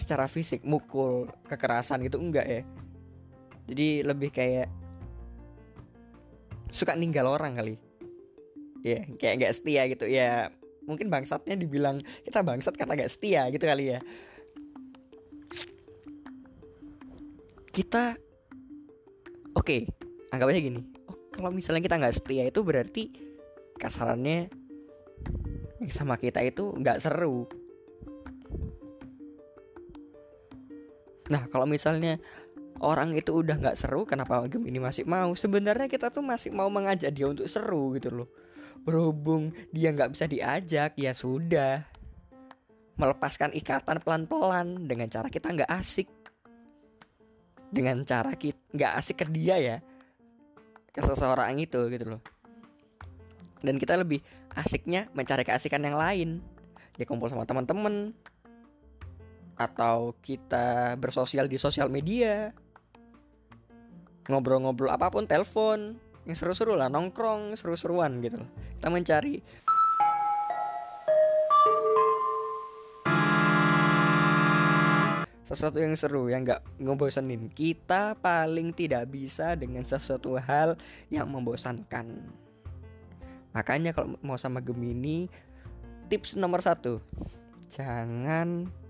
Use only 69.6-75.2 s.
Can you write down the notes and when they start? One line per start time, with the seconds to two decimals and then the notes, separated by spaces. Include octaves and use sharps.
69.68 E6
70.00 G#5
70.50 F5
71.08 D#5
71.50 D6
71.66 A4
71.96 C6
73.05 D3 E3 G#3 F4